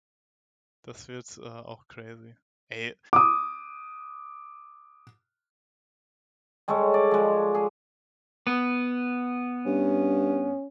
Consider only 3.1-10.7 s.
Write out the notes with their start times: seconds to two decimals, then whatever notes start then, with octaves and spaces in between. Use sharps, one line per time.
3.13 D6 D#6
6.68 G3 G#3 A4 C#5
6.94 D5
7.11 F3 G#3
7.55 G#4
8.47 B3
9.66 G2 C#4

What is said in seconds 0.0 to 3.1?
das wird äh, auch crazy. Ey,